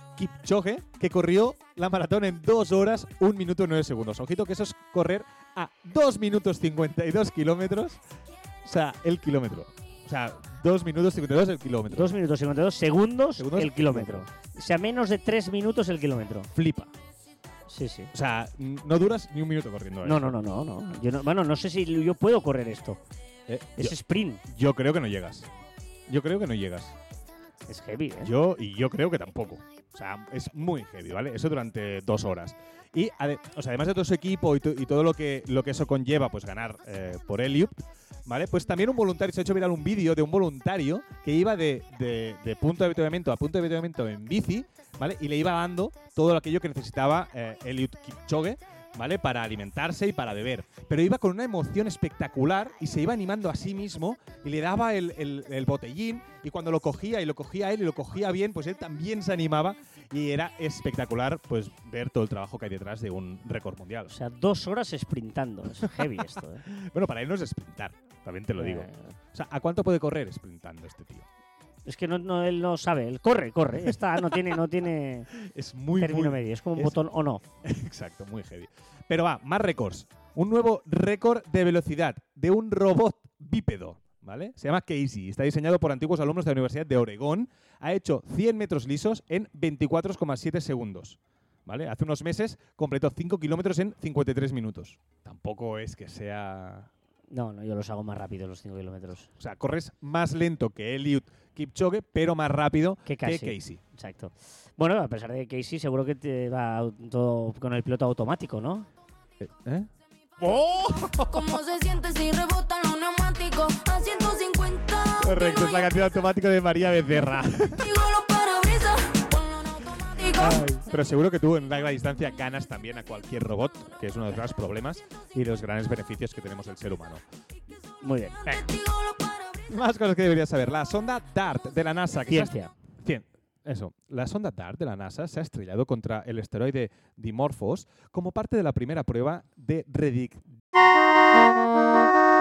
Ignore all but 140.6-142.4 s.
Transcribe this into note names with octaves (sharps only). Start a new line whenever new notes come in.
F#4 A#5 C6
D#4
F#4
A#3
A#3
D#4
F#4
D#4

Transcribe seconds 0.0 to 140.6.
Kipchoge, que corrió la maratón en 2 horas, 1 minuto y 9 segundos. Ojito que eso es correr a 2 minutos 52 kilómetros, o sea, el kilómetro. O sea, 2 minutos 52 el kilómetro. 2 minutos 52 segundos, Segundos, el kilómetro. O sea, menos de 3 minutos el kilómetro. Flipa. Sí, sí. O sea, no duras ni un minuto corriendo. No, eso. no, no, no, no. Yo no. Bueno, no sé si yo puedo correr esto. Eh, Es yo, sprint. yo creo que no llegas. Yo creo que no llegas. Es heavy, ¿eh? Yo y yo creo que tampoco. O sea, es muy heavy, ¿vale? Eso durante dos horas. Y además de todo su equipo y, y todo lo que, lo que eso conlleva, pues ganar eh, por Eliud, ¿vale? Pues también un voluntario, se ha hecho viral un vídeo de un voluntario que iba de, de- de punto de avituallamiento a punto de avituallamiento en bici, ¿vale? Y le iba dando todo aquello que necesitaba eh, Eliud Kipchoge, ¿vale? Para alimentarse y para beber. Pero iba con una emoción espectacular y se iba animando a sí mismo y le daba el, el- el botellín y cuando lo cogía y lo cogía él y lo cogía bien, pues él también se animaba y era espectacular pues ver todo el trabajo que hay detrás de un récord mundial. O sea, dos horas sprintando. Es heavy esto, ¿eh? Bueno, para él no es sprintar, también te lo digo. O sea, ¿a cuánto puede correr sprintando este tío? Es que no, no, él no sabe. Él corre, corre. Está, no tiene, no tiene Es muy, término muy- medio. Es como un es- botón on off. Exacto, muy heavy. Pero va, más récords. Un nuevo récord de velocidad de un robot bípedo. ¿Vale? Se llama Casey. Está diseñado por antiguos alumnos de la Universidad de Oregón. Ha hecho 100 metros lisos en 24,7 segundos. ¿Vale? Hace unos meses completó 5 kilómetros en 53 minutos. Tampoco es que sea. No, no, yo los hago más rápido los 5 kilómetros. O sea, corres más lento que Eliud Kipchoge, pero más rápido Que que Casey. Exacto. Bueno, a pesar de que Casey seguro que te va todo con el piloto automático, ¿no? ¿Eh? ¿Cómo se siente si rebotan los neumáticos a 150? Correcto, es la canción automática de María Becerra. Pero seguro que tú en larga distancia ganas también a cualquier robot, que es uno de los grandes problemas y de los grandes beneficios que tenemos el ser humano. Muy bien. Más cosas que deberías saber. La sonda DART de la NASA. Que Ciencia. Cien- Eso. La sonda DART de la NASA se ha estrellado contra el asteroide Dimorphos como parte de la primera prueba de redic-